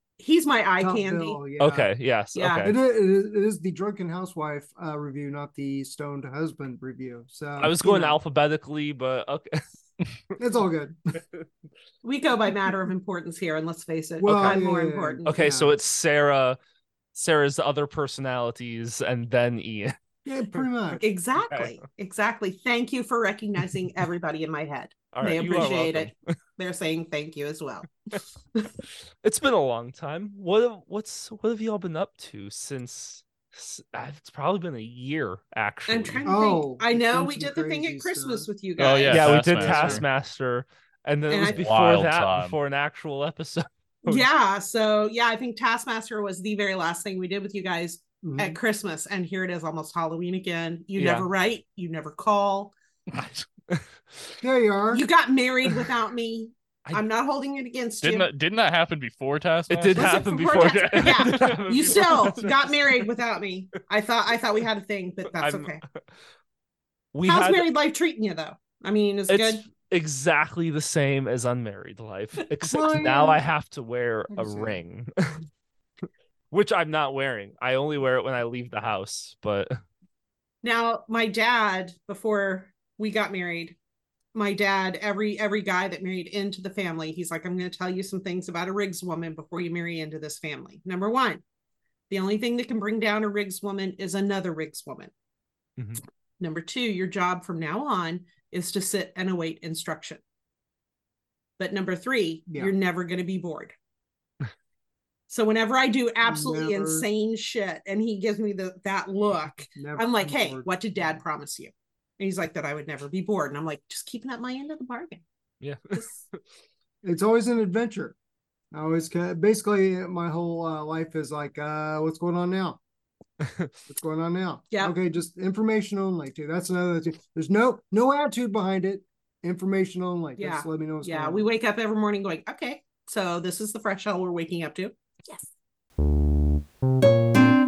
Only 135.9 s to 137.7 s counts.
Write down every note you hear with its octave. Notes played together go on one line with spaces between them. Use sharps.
D2
C3
A#2 C#5
C4 D4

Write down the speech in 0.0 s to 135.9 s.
He's my eye top candy. bill, yeah. Okay, yes, Yeah. okay. It is, it is it is the drunken housewife uh, review, not the stoned husband review. So I was you going know, alphabetically, but okay. It's all good. We go by matter of importance here, and let's face it, Well, I'm yeah, more yeah, yeah. important. Okay, so it's Sarah, Sarah's other personalities, and then Ian. Yeah, pretty much. Exactly, exactly. Thank you for recognizing everybody in my head. All they right, appreciate it. They're saying thank you as well. It's been a long time. What what's what have you all been up to since? uh, It's probably been a year, actually. I'm trying to Oh, think. I know we did the thing at Christmas stuff. with you guys. Oh, guys. yeah. yeah, we did Taskmaster. Taskmaster, and then it was I- before that, time. before an actual episode. Yeah, so yeah, I think Taskmaster was the very last thing we did with you guys Mhm. at Christmas, and here it is, almost Halloween again. You Yeah. never write, you never call. There you are. You got married without me. I- I'm not holding it against Didn't you. that, didn't that happen before It did Was it happen before before. Task- it Yeah. happen you before still Taskmaster. got married without me. I thought I thought we had a thing, but that's I'm- okay. We How's had married life treating you though? I mean, is it it's good? exactly the same as unmarried life, except Well, now. I have to wear a ring, which I'm not wearing. I only wear it when I leave the house. But Now, my dad, before we got married, my dad, every every guy that married into the family, he's like, I'm gonna tell you some things about a Riggs woman before you marry into this family. Number one, the only thing that can bring down a Riggs woman is another Riggs woman. Mhm. Number two, your job from now on is to sit and await instruction. But number three, Yeah. you're never going to be bored. So whenever I do absolutely Never. insane shit and he gives me the that look, I'm like, hey, bored. what did dad promise you? And he's like, that I would never be bored. And I'm like, just keeping up my end of the bargain. yeah, It's always an adventure. I always basically my whole uh, life is like, uh, what's going on now? What's going on now? Yeah. Okay, just information only too. That's another thing. There's no no attitude behind it. Information only. Yeah. Just let me know what's yeah, we wake up every morning going, okay, so this is the fresh hell we're waking up to. Yes.